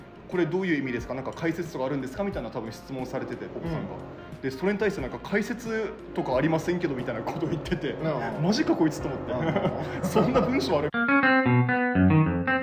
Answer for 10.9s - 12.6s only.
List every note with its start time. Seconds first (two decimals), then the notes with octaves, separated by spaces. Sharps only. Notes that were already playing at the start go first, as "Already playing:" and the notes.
10.94 A#3
11.08 C#4
11.23 C4
11.46 B2
11.69 B3
11.95 F#2
12.10 D#3
12.26 F2
12.47 C4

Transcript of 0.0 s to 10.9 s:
これどういう意味ですか？なんか解説とかあるんですか？みたいな多分質問されててポポさんが、でそれに対してなんか解説とかありませんけどみたいなことを言ってて、うん。マジかこいつと思って、うそんな文章ある？